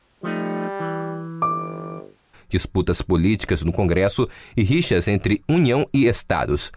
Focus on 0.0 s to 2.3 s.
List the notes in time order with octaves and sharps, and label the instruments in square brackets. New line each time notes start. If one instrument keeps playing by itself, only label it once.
[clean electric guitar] F3 A3 D#4 [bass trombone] G3
[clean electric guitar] E3
[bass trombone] G1 [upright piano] D6